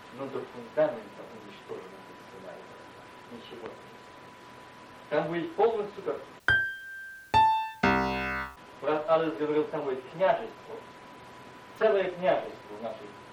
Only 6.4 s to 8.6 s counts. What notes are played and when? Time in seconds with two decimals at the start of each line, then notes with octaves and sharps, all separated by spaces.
6.48 G6
7.34 A5
7.83 C2